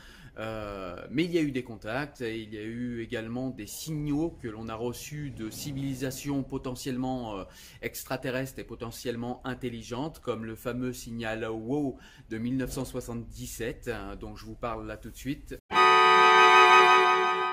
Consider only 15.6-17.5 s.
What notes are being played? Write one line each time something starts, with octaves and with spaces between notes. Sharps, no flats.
F#4 A4 G5 B5 D#6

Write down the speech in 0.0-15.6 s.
euh, mais il y a eu des contacts, et il y a eu également des signaux que l'on a reçus de civilisations potentiellement euh, extraterrestres et potentiellement intelligentes, comme le fameux signal WOW de 1977, hein, dont je vous parle là tout de suite.